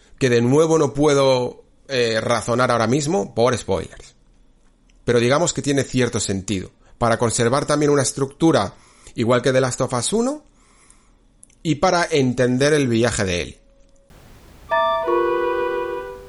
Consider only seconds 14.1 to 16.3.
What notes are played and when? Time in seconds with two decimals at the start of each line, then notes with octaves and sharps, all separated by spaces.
14.71 E5 A#5 D6 A6
15.07 F4 G4 A#4 B4 C#6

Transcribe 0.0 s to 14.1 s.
que de nuevo no puedo eh, razonar ahora mismo por spoilers. Pero digamos que tiene cierto sentido. Para conservar también una estructura igual que The Last of Us 1 y para entender el viaje de Ellie.